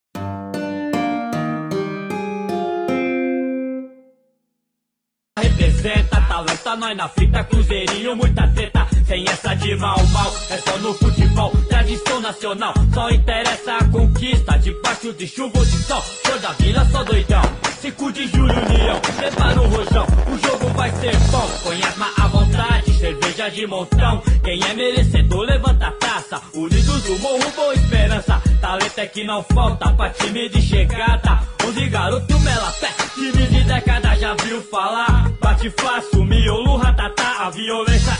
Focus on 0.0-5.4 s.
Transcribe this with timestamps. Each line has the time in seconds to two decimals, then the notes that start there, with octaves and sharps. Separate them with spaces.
0.15 G2
0.54 D4
0.93 A#3
1.33 D#3
1.71 G3
2.10 G#4
2.49 F4
2.88 C4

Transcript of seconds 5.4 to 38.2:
representa. Talenta nós na fita, cruzeirinho, muita treta. Sem essa de mal, mal, é só no futebol. Tradição nacional, só interessa a conquista. Debaixo de chuva ou de sol, cor da vila, só doidão. 5 de julho, União, prepara o rojão. O jogo vai ser bom, asma à vontade, cerveja de montão. Quem é merecedor, levanta a taça. Unidos do morro, boa esperança. Talento é que não falta pra time de chegada. 11 garoto, mela pé, time de década já viu falar. Bate fácil, miolo, ratatá. A violência